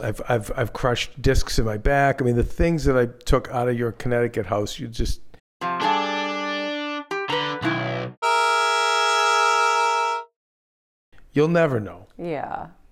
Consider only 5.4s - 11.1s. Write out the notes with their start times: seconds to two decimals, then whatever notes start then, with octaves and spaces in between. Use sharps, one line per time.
5.61 C3 F3
5.81 G2 D4 G#4 A4
7.11 G4
7.30 D3 B4 A#5
7.62 B1 F#2 D#3 E4
8.23 G#4 A#4 E5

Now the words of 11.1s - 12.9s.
you'll never know. Yeah.